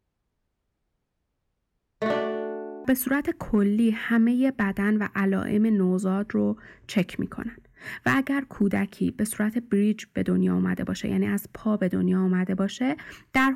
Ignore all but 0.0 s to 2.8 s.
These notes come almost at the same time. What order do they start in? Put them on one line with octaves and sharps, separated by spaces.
A3 F#4 D4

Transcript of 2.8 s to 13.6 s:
به صورت کلی همه بدن و علائم نوزاد رو چک می‌کنن. و اگر کودکی به صورت بریج به دنیا آمده باشه یعنی از پا به دنیا آمده باشه در